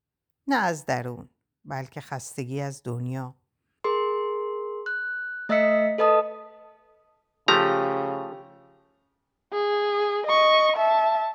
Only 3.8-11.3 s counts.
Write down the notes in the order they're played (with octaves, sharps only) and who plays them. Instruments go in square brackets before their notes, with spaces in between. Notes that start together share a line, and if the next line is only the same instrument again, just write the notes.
[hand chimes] G#4 A#4 C6
F#6
A3 D#5 E5 E6 B6 C#7
A4 B4 D#5 A5 D#6
[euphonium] C#3 [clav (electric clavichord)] F3 A3 A#5 [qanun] G4
[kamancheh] G#4
D#5 C#6
E5 A5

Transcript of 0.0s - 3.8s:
نه از درون بلکه خستگی از دنیا.